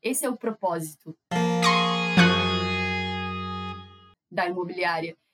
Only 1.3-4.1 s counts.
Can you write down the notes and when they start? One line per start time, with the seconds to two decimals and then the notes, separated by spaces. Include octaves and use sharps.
1.32 F3 A#3
1.63 G#4 C6 C#6 A#6
2.17 F#2 F3 C#6 F#6